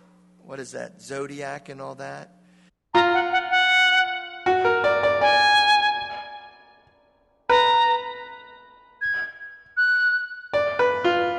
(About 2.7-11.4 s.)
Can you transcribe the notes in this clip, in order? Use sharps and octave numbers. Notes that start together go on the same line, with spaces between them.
F4 A#5
F#5
F#5
F#5
F#4
A#4
D5
D5
D5 G#5
B4 A#5
G#6
F#6
D5
B4
F4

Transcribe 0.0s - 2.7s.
what is that, zodiac and all that?